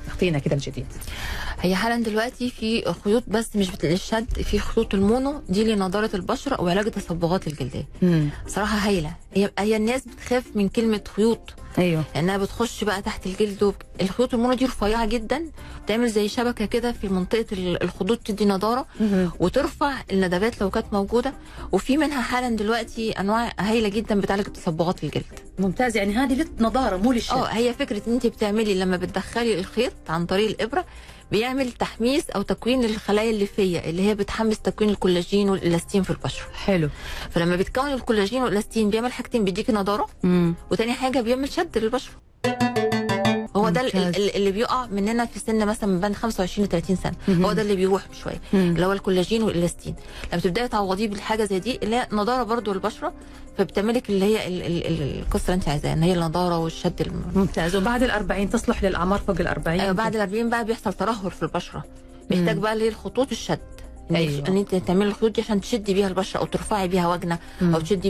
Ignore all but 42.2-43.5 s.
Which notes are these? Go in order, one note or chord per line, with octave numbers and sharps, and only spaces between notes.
B3
B3
A3
A3
G3
A3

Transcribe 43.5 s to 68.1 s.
هو ده ال-. ال- اللي بيقع مننا في سن مثلا من بين 25 ل 30 سنة. مهم. هو ده اللي بيروح شوية مم. اللي هو الكولاجين والإلاستين. لما تبداي تعوضيه بالحاجة زي دي اللي هي نضارة برضو للبشرة فبتعملك اللي هي ال- ال- ال- القصة اللي انت عايزاها إن هي النضارة والشد الم... ممتاز. وبعد الأربعين تصلح للأعمار فوق الأربعين؟ أيوه بعد ال 40 بقى بيحصل ترهل في البشرة. محتاج بقى اللي هي الخطوط الشد. إن- أيوة. إن أنت تعملي الخطوط دي عشان تشدي بيها البشرة أو ترفعي بيها وجنة أو تشدي